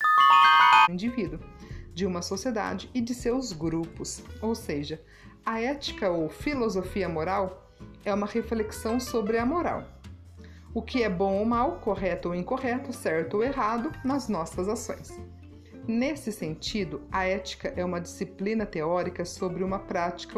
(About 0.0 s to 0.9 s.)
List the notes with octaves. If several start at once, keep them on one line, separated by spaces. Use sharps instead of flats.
D#6 A6
C#6 C7 F#7
A#5 C#6 D#7
G6 C7 G7
B5 F#6 C#7
A5 B5 D#6 F#6 D#7 G7